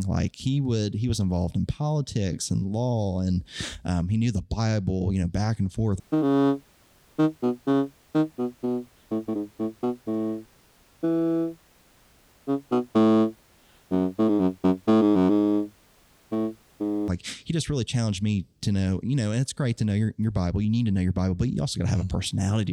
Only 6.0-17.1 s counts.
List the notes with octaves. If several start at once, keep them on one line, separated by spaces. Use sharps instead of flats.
D#3
C#3
D#3
B2
C#3
D#3
B2
B2
A2
A2
G#2
A2
B2
A2
E3
C#3
B2
A2
F#2
A2
G#2
F#2
F#2
A2
G#2
F#2
G#2
A2
G#2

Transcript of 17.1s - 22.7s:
Like he just really challenged me to know, you know, and it's great to know your, your Bible. You need to know your Bible, but you also got to have a personality to